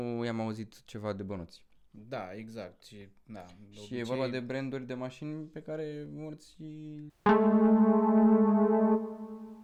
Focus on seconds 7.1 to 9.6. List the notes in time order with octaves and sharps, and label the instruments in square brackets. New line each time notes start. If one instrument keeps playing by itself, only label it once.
[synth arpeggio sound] G#3 A3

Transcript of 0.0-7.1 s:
i-am auzit ceva de bănuți. Da, exact. Și, da, de Și e obicei- vorba de branduri de mașini pe care mulți